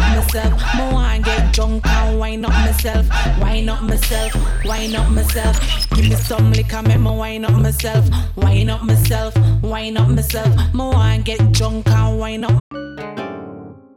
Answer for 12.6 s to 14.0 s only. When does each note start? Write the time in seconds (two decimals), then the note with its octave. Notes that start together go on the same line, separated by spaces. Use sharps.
12.71 C#2 D4 C#5 F#6
12.97 D3 G#3 D#5 F#5 G#6
13.17 F#2 A2 D3 C4 C#4 G4 D5 E5